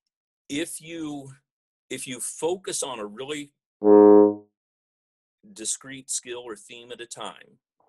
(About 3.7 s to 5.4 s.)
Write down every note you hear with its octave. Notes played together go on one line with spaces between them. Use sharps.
G#2